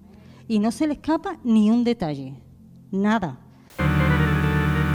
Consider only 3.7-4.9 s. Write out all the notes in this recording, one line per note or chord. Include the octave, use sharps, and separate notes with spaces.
D#2 D3 F#3 C5
C5
B4
A#4
A4
G#4
A4
A#4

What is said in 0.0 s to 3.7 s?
Y no se le escapa ni un detalle, nada.